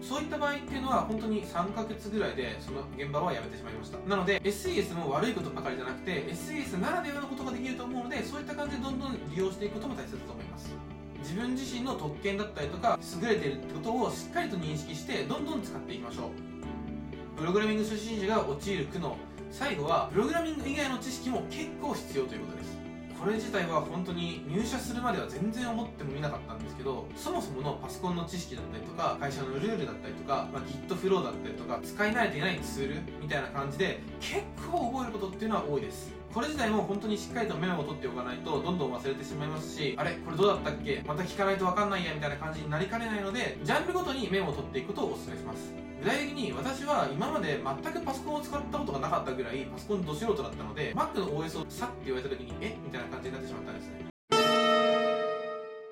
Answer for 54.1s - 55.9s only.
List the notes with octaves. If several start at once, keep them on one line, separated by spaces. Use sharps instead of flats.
A#3 A4 D#5